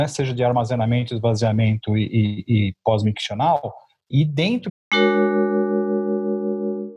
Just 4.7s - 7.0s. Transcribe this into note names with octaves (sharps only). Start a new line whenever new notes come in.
G#3 D4 F#4 A#4 C#5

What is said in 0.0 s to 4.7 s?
né? Seja de armazenamento, esvaziamento e, e, e pós-miccional, e dentro